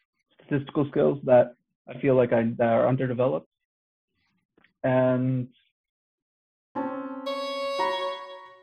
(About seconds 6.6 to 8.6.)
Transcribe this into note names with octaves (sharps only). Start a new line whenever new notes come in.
C4 C#4 A5
C#5
F#4 A#5 B5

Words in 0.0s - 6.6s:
statistical skills that i feel like i that are underdeveloped. And